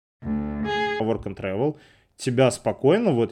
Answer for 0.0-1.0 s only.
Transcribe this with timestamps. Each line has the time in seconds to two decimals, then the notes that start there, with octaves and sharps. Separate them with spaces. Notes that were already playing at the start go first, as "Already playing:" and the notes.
0.23 D2
0.66 G#4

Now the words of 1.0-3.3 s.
work and travel, тебя спокойно, вот